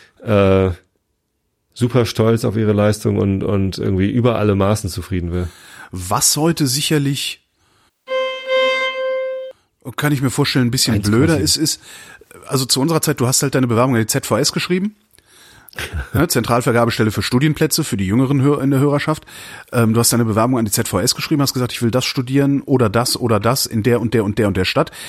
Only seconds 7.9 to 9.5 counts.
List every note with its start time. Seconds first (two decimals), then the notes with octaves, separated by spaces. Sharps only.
8.09 C5
8.47 C5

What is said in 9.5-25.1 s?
kann ich mir vorstellen, ein bisschen 1,7. blöder ist, ist, also zu unserer Zeit, du hast halt deine Bewerbung an die ZVS geschrieben. Ne, Zentralvergabestelle für Studienplätze für die Jüngeren in der Hörerschaft. Ähm, du hast deine Bewerbung an die ZVS geschrieben, hast gesagt, ich will das studieren oder das oder das in der und der und der und der Stadt.